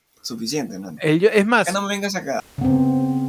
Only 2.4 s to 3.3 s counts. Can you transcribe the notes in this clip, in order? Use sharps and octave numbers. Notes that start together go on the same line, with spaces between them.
C#3 B3 C4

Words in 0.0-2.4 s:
Suficiente, ¿no? es más. no me vengas acá.